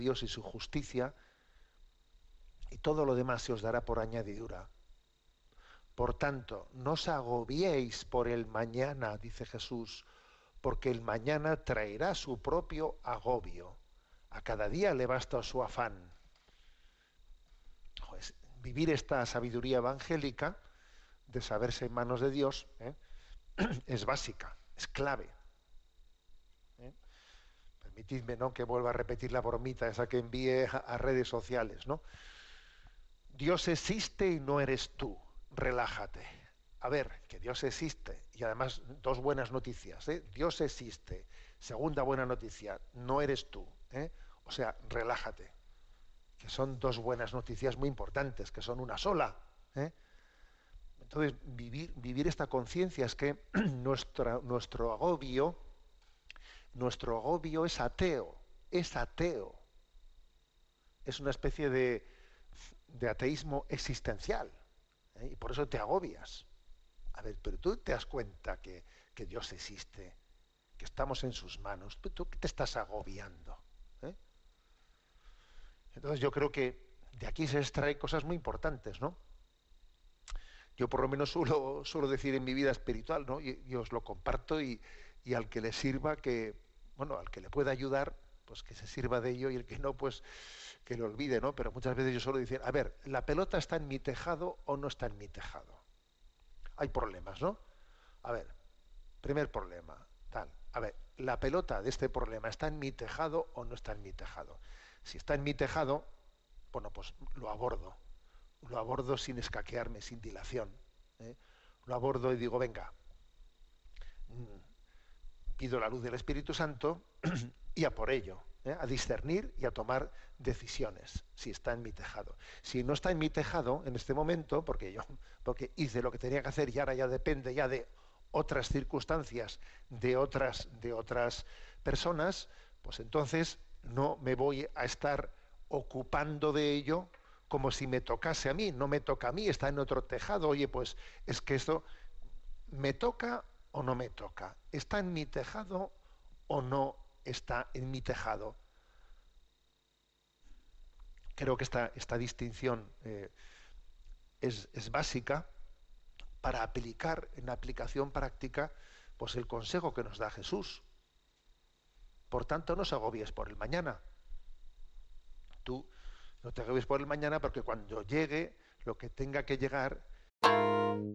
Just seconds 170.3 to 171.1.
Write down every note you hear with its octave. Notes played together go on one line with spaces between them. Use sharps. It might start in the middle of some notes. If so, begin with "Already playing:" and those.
G#2 A3 E4 F4 A#4